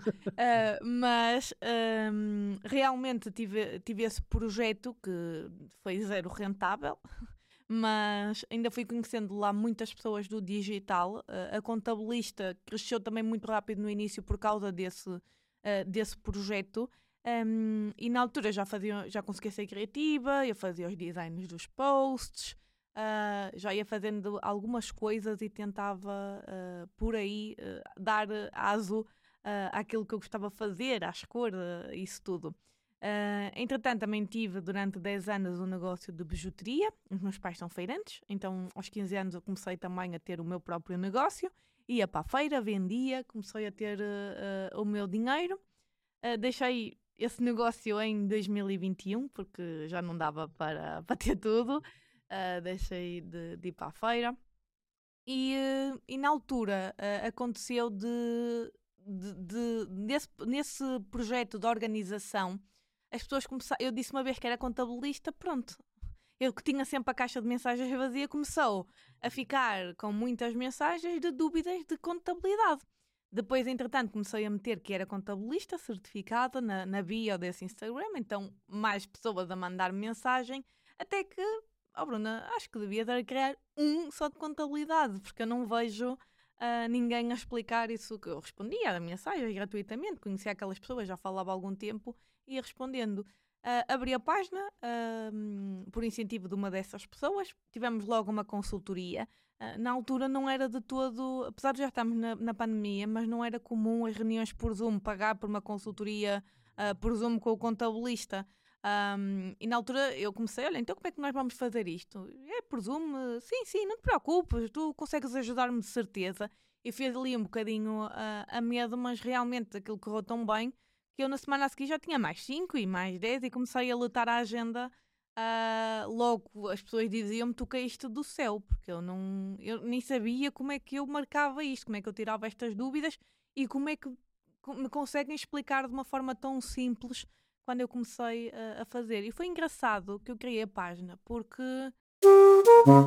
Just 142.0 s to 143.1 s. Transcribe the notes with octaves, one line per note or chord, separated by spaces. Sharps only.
G4
A#4
C#3